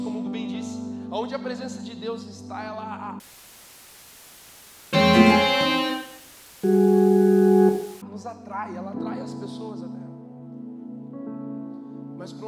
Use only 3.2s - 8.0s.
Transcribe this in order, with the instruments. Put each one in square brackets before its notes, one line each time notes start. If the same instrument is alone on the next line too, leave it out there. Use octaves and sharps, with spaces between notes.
[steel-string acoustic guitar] F2 G#3 A#3 [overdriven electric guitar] C5 G5 [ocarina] C#5
[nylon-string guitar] A3 B3 F4
F5 G#5
[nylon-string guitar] C4 [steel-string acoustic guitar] D#4
[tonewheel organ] G3 F#4 G#4